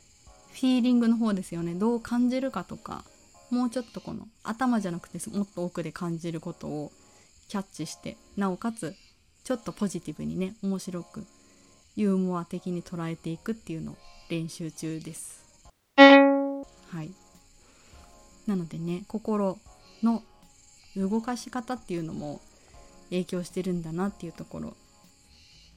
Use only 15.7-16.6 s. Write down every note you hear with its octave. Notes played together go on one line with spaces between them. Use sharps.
C#4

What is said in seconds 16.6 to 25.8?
はい。なのでね心の動かし方っていうのも影響してるんだなっていうところ。